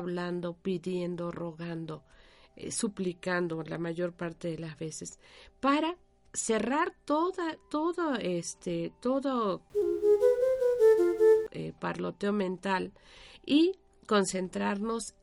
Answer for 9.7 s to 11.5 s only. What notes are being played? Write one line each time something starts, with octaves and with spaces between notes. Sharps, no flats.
G#4
F4
G#4
B4
C5
B4
A4
F4
A4